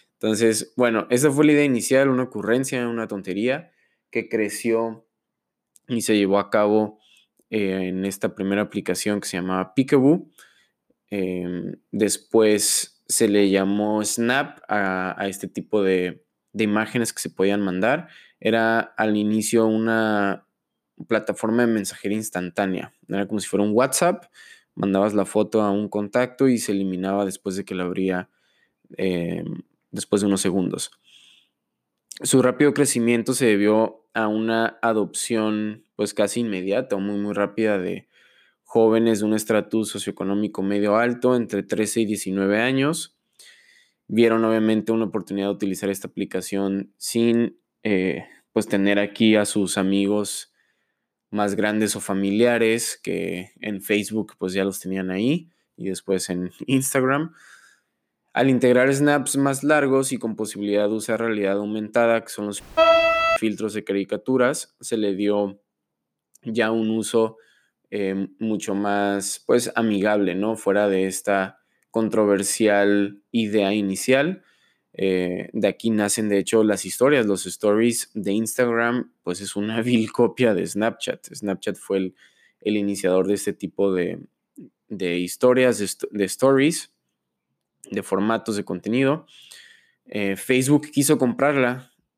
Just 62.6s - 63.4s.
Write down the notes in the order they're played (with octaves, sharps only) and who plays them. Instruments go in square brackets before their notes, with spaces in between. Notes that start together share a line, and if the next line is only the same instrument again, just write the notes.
[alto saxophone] E5